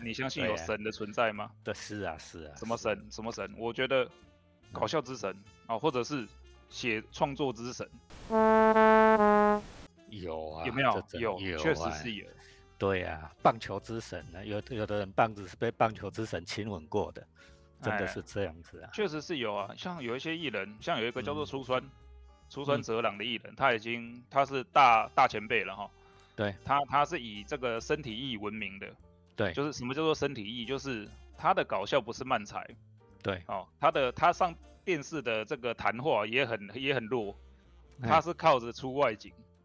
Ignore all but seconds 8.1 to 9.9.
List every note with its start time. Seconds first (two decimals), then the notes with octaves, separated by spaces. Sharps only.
8.32 A3
8.75 A3
9.18 G#3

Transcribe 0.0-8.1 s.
你相信有神的存在吗？对，是啊，是啊。什么神？什么神？我觉得搞笑之神啊，或者是写创作之神，